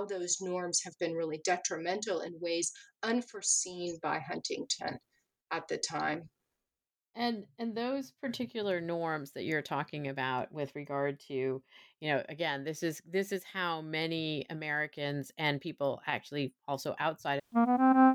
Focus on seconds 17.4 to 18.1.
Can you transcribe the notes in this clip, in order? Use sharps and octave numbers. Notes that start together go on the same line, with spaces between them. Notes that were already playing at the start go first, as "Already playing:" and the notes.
A#3
B3
C4
C4